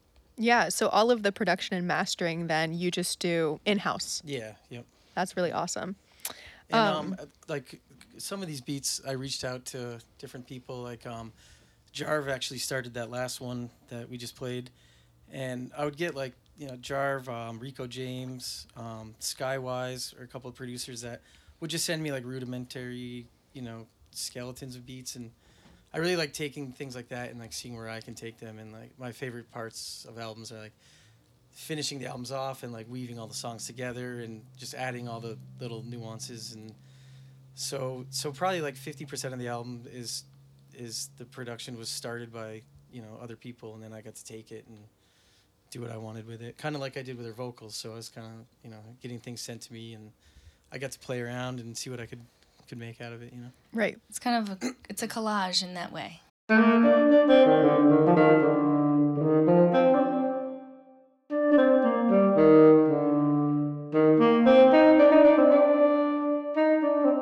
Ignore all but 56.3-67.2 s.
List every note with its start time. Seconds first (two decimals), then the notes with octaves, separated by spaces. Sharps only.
56.50 A3
56.58 A#3
56.84 D4
57.11 D4
57.28 C4
57.46 D#3
57.63 D3
57.90 D#3
58.07 F3
58.16 D#3
58.42 D3
59.16 D3
59.21 D#3
59.47 F3
59.73 C4
59.94 D4
60.00 C4
61.31 D4
61.52 D4
61.58 C4
61.84 A#3
62.10 G3
62.36 D#3
62.88 D3
63.94 D#3
64.20 A#3
64.46 C4
64.73 D#4
64.99 D4
65.12 D#4
65.24 D4
65.38 C4
65.51 D4
66.56 D#4
66.82 D4
67.04 C4